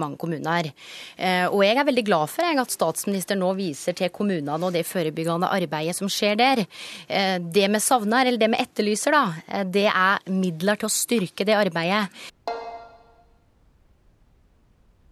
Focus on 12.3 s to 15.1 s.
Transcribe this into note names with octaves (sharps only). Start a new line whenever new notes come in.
A#3 F5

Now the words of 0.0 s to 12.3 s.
mange kommuner. Uh, og jeg er veldig glad for at statsministeren nå viser til kommunene og det forebyggende arbeidet som skjer der. Eh, det vi savner, eller det vi etterlyser, da, eh, det er midler til å styrke det arbeidet.